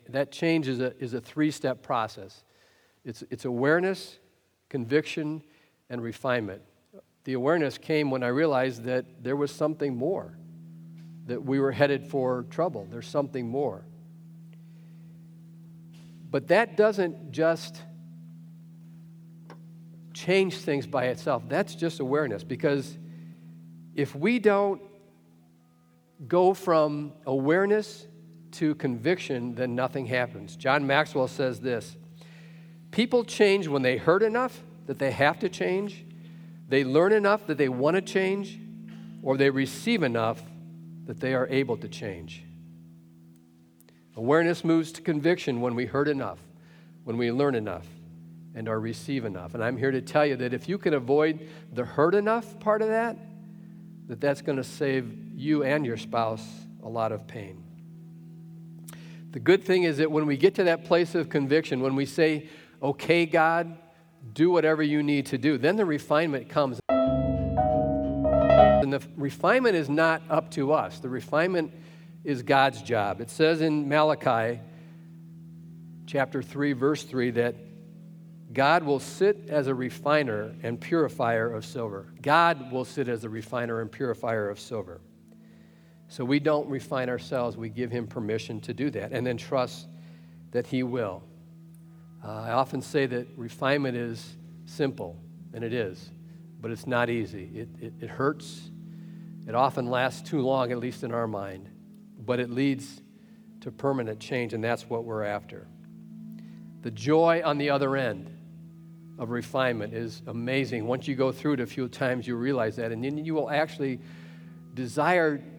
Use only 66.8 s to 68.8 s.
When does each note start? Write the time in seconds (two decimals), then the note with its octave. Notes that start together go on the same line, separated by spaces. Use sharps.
66.89 C4 E5
67.06 C#2
67.23 F#2
67.40 G#3
67.57 D#3 D#5 F#5
67.74 C#2
67.91 C#3
68.07 C#3
68.24 C#2 D#5
68.33 E5
68.41 C#2 D#5
68.50 E5
68.58 G#3 D#5 F#5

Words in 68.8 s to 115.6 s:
And the refinement is not up to us, the refinement is God's job. It says in Malachi chapter 3, verse 3, that God will sit as a refiner and purifier of silver. God will sit as a refiner and purifier of silver. So we don't refine ourselves, we give Him permission to do that and then trust that He will. Uh, I often say that refinement is simple, and it is, but it's not easy. It, it, it hurts, it often lasts too long, at least in our mind, but it leads to permanent change, and that's what we're after. The joy on the other end of refinement is amazing. Once you go through it a few times, you realize that, and then you will actually desire